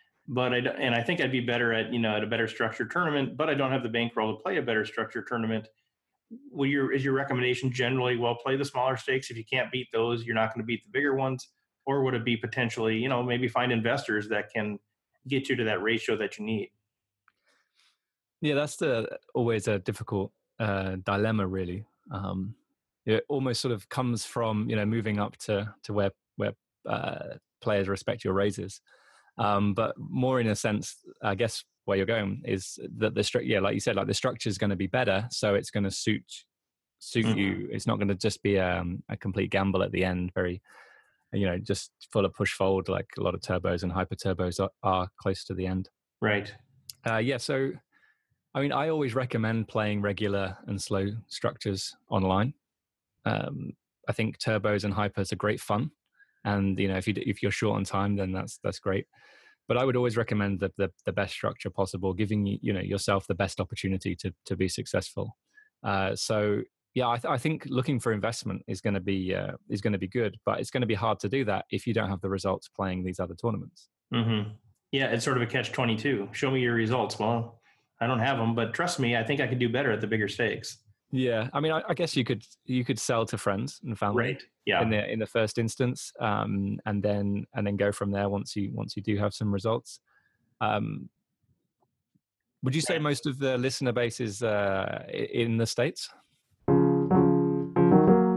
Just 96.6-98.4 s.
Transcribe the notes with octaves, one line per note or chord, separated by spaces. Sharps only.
C#3 F3
F#3
C#3 F3
C#3 F3
D#3 F#3
F#3 A#3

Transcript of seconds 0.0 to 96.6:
But I and I think I'd be better at you know at a better structured tournament, but I don't have the bankroll to play a better structured tournament. Will your is your recommendation generally well play the smaller stakes? If you can't beat those, you're not going to beat the bigger ones, or would it be potentially you know maybe find investors that can get you to that ratio that you need? Yeah, that's the always a difficult uh, dilemma, really. Um, it almost sort of comes from you know moving up to to where where uh, players respect your raises, um, but more in a sense, I guess where you're going is that the structure, yeah, like you said, like the structure is going to be better, so it's going to suit suit mm-hmm. you. It's not going to just be um, a complete gamble at the end, very you know just full of push fold like a lot of turbos and hyper turbos are, are close to the end. Right. Uh, yeah. So, I mean, I always recommend playing regular and slow structures online. Um, I think turbos and hypers are great fun, and you know if you if you're short on time, then that's that's great. But I would always recommend the, the, the best structure possible, giving you you know yourself the best opportunity to to be successful. Uh, so yeah, I, th- I, think looking for investment is going to be uh, is going to be good, but it's going to be hard to do that if you don't have the results playing these other tournaments. Mm-hmm. Yeah, it's sort of a catch twenty two. Show me your results. Well, I don't have them, but trust me, I think I can do better at the bigger stakes. Yeah, I mean, I, I, guess you could you could sell to friends and family, right? Yeah, in the in the first instance, um, and then and then go from there once you once you do have some results. Um, would you say most of the listener base is uh, in the states?